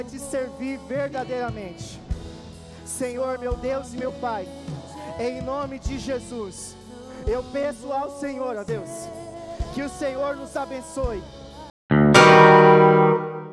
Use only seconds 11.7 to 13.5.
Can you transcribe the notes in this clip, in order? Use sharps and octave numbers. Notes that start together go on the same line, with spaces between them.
D2
D#3 G3 F#4 A#4 B4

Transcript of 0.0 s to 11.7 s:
te servir verdadeiramente. Senhor, meu Deus e meu Pai, em nome de Jesus, eu peço ao Senhor, ó Deus, que o Senhor nos abençoe,